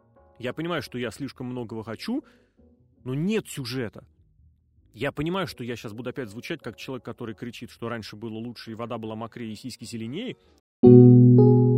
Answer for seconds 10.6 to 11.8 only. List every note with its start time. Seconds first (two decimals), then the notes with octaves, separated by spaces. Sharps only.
10.83 B2 G#3 B3 F#4
11.38 G#4